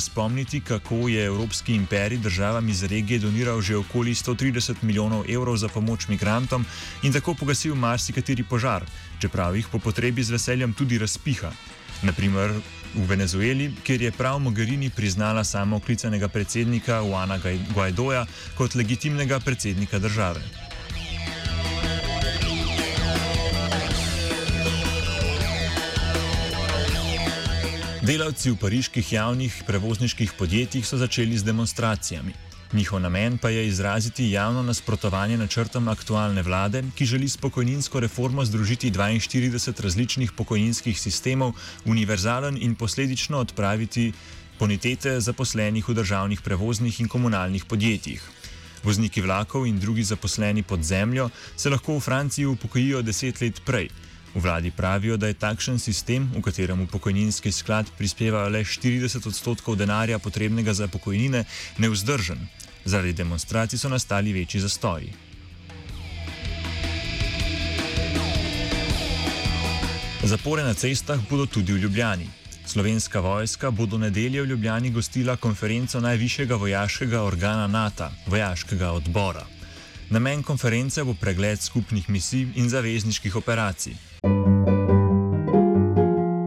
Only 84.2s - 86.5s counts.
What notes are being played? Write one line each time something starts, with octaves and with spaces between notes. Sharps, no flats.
G2 B4 D5
G2
G2 B4 D5
G2 G4 B4
G2
D#3
B4
G3 F4 G#4
G2
F3 F4 G#4
F3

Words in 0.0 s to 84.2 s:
spomniti, kako je Evropski imperij državam iz regije doniral že okoli 130 milijonov evrov za pomoč migrantom in tako pogasil marsikateri požar, čeprav jih po potrebi z veseljem tudi razpiha. Naprimer v Venezueli, kjer je prav Mogherini priznala samo oklicanega predsednika Juana Guaidoja kot legitimnega predsednika države. Delavci v pariških javnih prevozniških podjetjih so začeli z demonstracijami. Njihov namen pa je izraziti javno nasprotovanje načrtom aktualne vlade, ki želi s pokojninsko reformo združiti 42 različnih pokojninskih sistemov, univerzalen in posledično odpraviti bonitete zaposlenih v državnih prevoznih in komunalnih podjetjih. Vozniki vlakov in drugi zaposleni pod zemljo se lahko v Franciji upokojijo deset let prej. V vladi pravijo, da je takšen sistem, v katerem pokojninski sklad prispeva le 40 odstotkov denarja potrebnega za pokojnine, neuzdržen. Zaradi demonstracij so nastali večji zastoji. Zapore na cestah bodo tudi v Ljubljani. Slovenska vojska bo do nedelje v Ljubljani gostila konferenco najvišjega vojaškega organa NATO, vojaškega odbora. Namen konference bo pregled skupnih misij in zavezniških operacij.